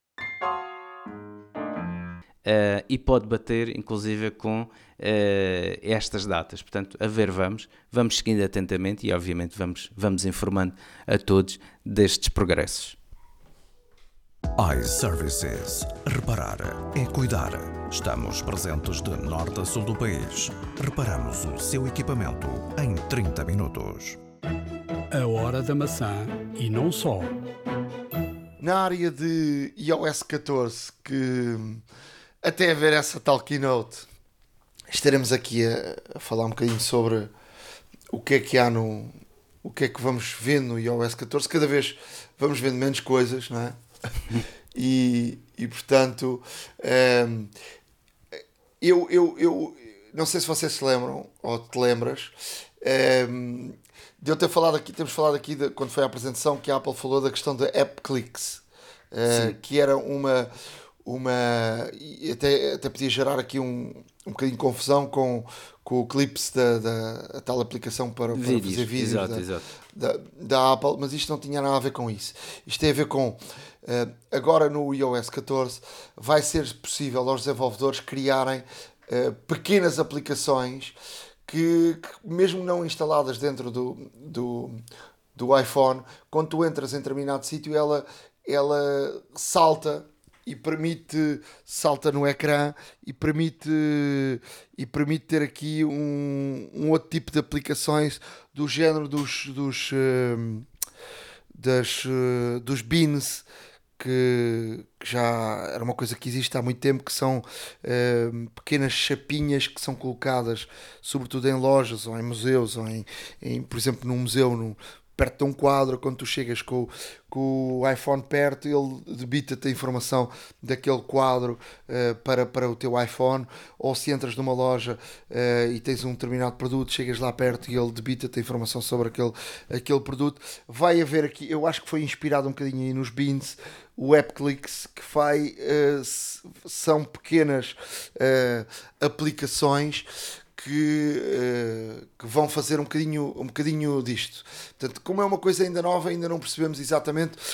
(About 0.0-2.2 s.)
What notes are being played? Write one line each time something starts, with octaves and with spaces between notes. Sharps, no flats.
A6 C7
F#4 C#5 F5 A5 C6 D#6
G#2
A#2 A3 D4 D#4
F2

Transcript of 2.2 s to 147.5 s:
Uh, e pode bater inclusive com uh, estas datas. Portanto, a ver vamos, vamos seguindo atentamente e obviamente vamos, vamos informando a todos destes progressos. iServices. Reparar é cuidar. Estamos presentes de norte a sul do país. Reparamos o seu equipamento em 30 minutos. A hora da maçã e não só. Na área de iOS 14 que até ver essa tal keynote, estaremos aqui a, a, falar um bocadinho sobre o que é que há no. o que é que vamos vendo no iOS 14. Cada vez vamos vendo menos coisas, não é? e, e portanto, um, ehm, eu, eu, eu não sei se vocês se lembram ou te lembras. Um, ehm, de eu ter falado aqui, temos falado aqui de, quando foi a apresentação que a Apple falou da questão da App Clicks, uh, que era uma, uma. E até, até podia gerar aqui um, um bocadinho de confusão com, com o Clips da, da tal aplicação para, para vídeos, fazer vídeos exato, da, exato. Da, da, Apple, mas isto não tinha nada a ver com isso. Isto tem a ver com. Uh, agora no iOS 14 vai ser possível aos desenvolvedores criarem uh, pequenas aplicações que, que, mesmo não instaladas dentro do, do, do iPhone, quando tu entras em determinado sítio, ela, ela salta e permite salta no ecrã e permite e permite ter aqui um, um outro tipo de aplicações do género dos dos uh, das, uh, dos bins que, que, já era uma coisa que existe há muito tempo que são uh, pequenas chapinhas que são colocadas sobretudo em lojas ou em museus ou em, em por exemplo num museu no, perto de um quadro, quando tu chegas com, com o iPhone perto, ele debita-te a informação daquele quadro uh, para, para o teu iPhone, ou se entras numa loja uh, e tens um determinado produto, chegas lá perto e ele debita-te a informação sobre aquele, aquele produto. Vai haver aqui, eu acho que foi inspirado um bocadinho aí nos Beans, o AppClicks, que vai, uh, são pequenas aplicações que, uh, que, vão fazer um bocadinho, um bocadinho disto. Portanto, como é uma coisa ainda nova, ainda não percebemos exatamente